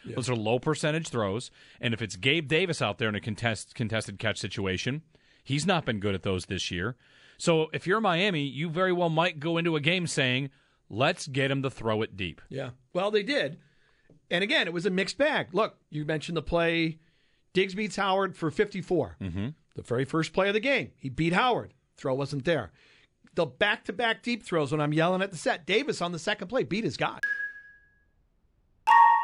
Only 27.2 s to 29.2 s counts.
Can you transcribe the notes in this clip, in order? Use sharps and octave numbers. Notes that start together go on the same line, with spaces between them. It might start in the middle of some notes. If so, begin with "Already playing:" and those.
G#6
A5 A#5 C#6 A#6